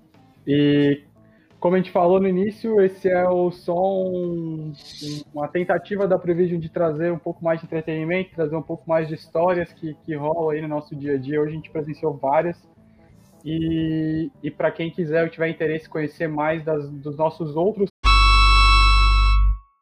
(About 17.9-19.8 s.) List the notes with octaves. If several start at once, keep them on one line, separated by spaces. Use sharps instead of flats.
G1 C#6 E6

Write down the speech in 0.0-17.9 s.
E como a gente falou no início, esse é o som, uma tentativa da Prevision de trazer um pouco mais de entretenimento, trazer um pouco mais de histórias que, que rolam aí no nosso dia a dia. Hoje a gente presenciou várias. E, e para quem quiser ou tiver interesse em conhecer mais das, dos nossos outros